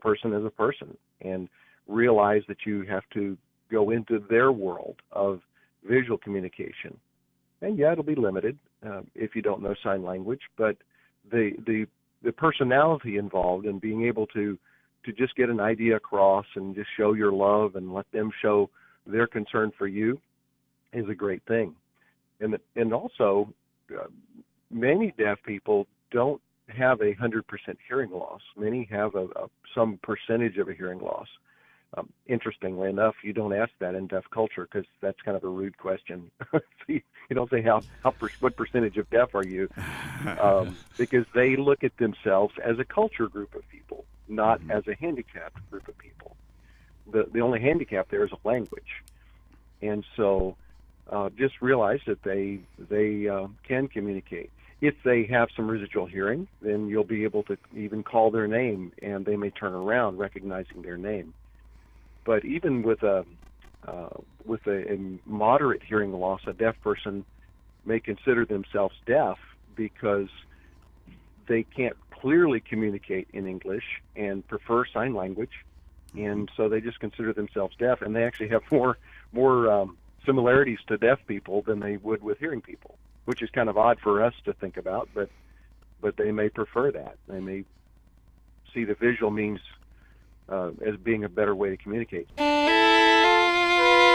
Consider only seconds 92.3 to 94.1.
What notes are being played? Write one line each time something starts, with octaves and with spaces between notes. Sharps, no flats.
D4
E4 A4
F4
B4